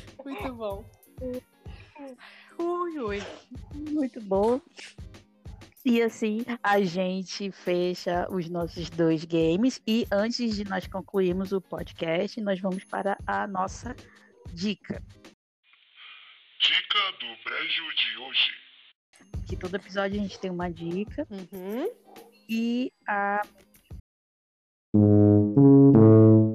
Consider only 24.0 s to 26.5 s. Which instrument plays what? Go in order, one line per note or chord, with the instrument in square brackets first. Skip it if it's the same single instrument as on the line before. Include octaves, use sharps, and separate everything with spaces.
[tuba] G#2
C#3
A2